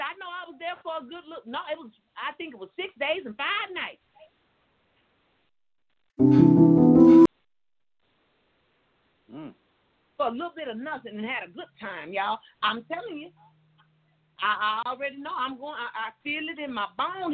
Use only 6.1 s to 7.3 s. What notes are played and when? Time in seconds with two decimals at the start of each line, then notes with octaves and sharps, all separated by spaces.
6.19 C3 D4
6.38 E3
6.57 E3
6.77 B3
6.95 C4 E4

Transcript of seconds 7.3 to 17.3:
Mm. For a little bit of nothing and had a good time, y'all. I'm telling you. I, I already know I'm going. I, I feel it in my bone.